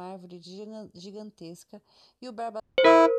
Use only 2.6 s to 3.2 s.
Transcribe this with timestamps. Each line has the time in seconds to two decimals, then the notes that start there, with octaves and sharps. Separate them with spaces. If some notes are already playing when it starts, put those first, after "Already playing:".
2.78 C5
2.84 E4 A#4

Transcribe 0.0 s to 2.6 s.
árvore gigantesca e o Barba